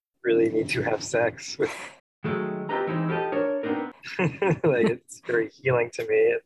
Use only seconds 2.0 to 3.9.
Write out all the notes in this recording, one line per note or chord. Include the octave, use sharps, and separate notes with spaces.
D#3 F#3 G#3 A3
C4 F4 G4 B4 D#5 A#5
E3 G#3 C4 D#4 E4
F3 G4 A4 D#5
D4 A#4 C#5
B3 C4 D4 D#4 A#4